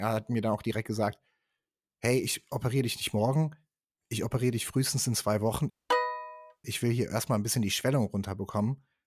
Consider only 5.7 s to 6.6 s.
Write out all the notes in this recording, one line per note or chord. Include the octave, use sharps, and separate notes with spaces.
B4 D#5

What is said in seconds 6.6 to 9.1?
Ich will hier erstmal ein bisschen die Schwellung runterbekommen,